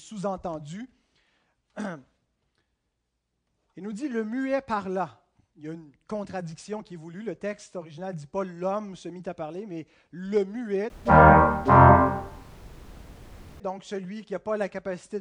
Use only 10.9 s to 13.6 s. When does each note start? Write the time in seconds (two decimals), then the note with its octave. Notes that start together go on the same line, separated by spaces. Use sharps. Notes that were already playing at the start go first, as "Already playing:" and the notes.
11.07 D#2 D#3 G3
11.67 F2 C3 G3